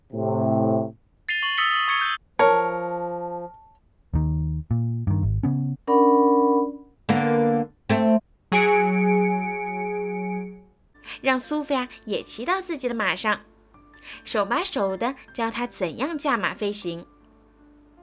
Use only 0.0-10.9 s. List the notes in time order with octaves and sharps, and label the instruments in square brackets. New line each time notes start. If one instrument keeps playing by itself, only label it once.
[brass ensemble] A2 C3
[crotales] A6 C7 D#7 F7 G7
C#6 F#7
D#6 E6 A6 B6 C#7 G7
D#6
C#6 G#6 C#7 G7
G6
[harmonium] F3 [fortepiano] A#4 [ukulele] C#5 [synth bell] A5
[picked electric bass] D#2 D#3
A#2
G2 D#3
G#1
C#3 B3 C#4
[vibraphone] C#4 D4 A#4 D5 F#5 B5
[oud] D3 A#3 B3
A3 C4
[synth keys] F#3 G#4 G#5 C#7 D7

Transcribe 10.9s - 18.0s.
让苏菲亚也骑到自己的马上，手把手的教她怎样驾马飞行。